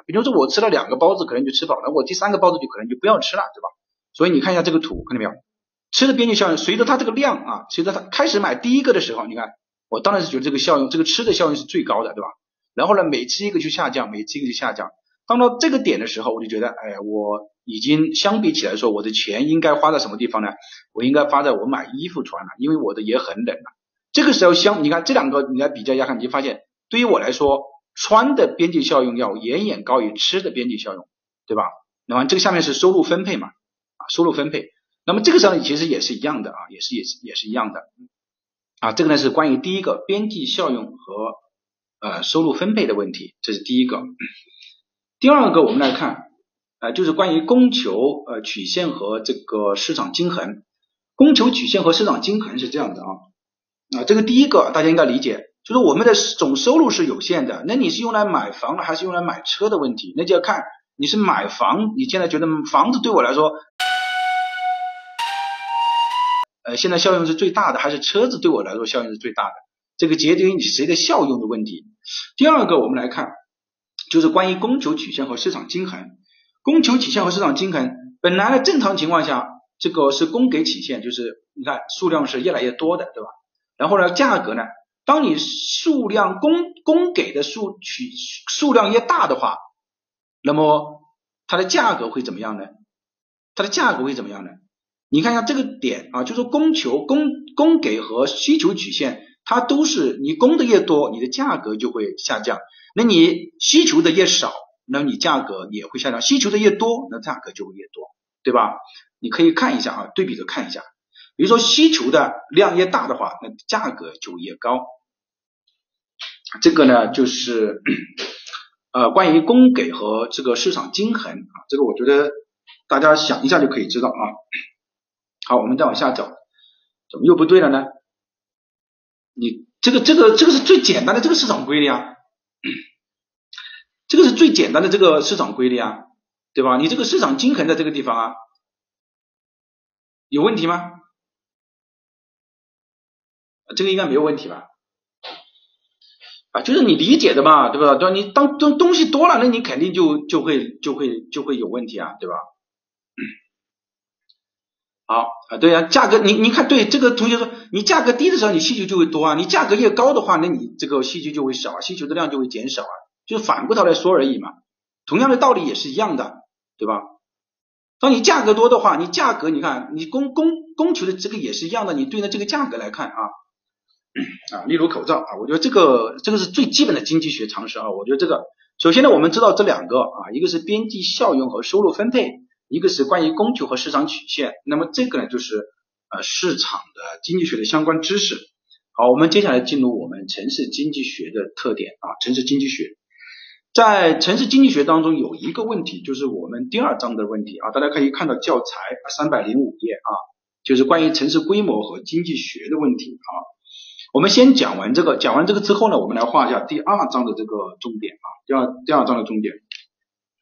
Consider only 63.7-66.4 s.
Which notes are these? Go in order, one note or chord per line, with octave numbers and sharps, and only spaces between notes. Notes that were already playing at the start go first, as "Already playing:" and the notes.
F#5
A#5
G5
A#5
B5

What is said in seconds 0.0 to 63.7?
比如说我吃了两个包子，可能就吃饱了，我第三个包子就可能就不要吃了，对吧？所以你看一下这个图，看到没有？吃的边际效应随着它这个量啊，随着它开始买第一个的时候，你看我当然是觉得这个效用，这个吃的效应是最高的，对吧？然后呢，每吃一个就下降，每吃一个就下降。当到这个点的时候，我就觉得，哎，我已经相比起来说，我的钱应该花在什么地方呢？我应该花在我买衣服穿了，因为我的也很冷了。这个时候相，你看这两个你来比较一下看，你就发现，对于我来说，穿的边际效用要远远高于吃的边际效用，对吧？那么这个下面是收入分配嘛，啊，收入分配。那么这个时候其实也是一样的啊，也是也是也是一样的。啊，这个呢是关于第一个边际效用和呃收入分配的问题，这是第一个。第二个，我们来看，呃，就是关于供求呃曲线和这个市场均衡。供求曲线和市场均衡是这样的啊，啊，这个第一个大家应该理解，就是我们的总收入是有限的，那你是用来买房还是用来买车的问题，那就要看你是买房，你现在觉得房子对我来说，